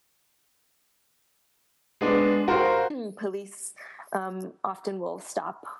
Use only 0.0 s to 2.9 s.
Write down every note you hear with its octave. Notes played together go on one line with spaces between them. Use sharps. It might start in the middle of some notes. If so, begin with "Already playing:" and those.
G#3 B3 D4
F#4 A#4 C5 F5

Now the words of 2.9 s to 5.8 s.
police um, often will stop